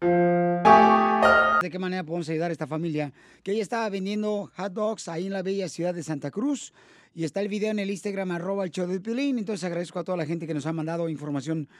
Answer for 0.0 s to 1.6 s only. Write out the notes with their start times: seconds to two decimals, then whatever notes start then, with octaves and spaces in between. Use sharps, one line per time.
0.02 F3
0.65 A3 G4 G#5 C#6 D#6
1.23 D#5 F6